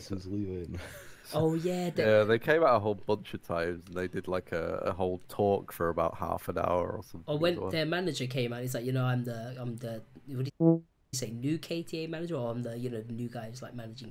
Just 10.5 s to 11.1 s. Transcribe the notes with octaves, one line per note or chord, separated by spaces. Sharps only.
E3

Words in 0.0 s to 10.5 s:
leaving. Oh yeah, the, Yeah, they came out a whole bunch of times and they did like a, a whole talk for about half an hour or something. Or when well. their manager came out, he's like, you know, I'm the, I'm the, what do you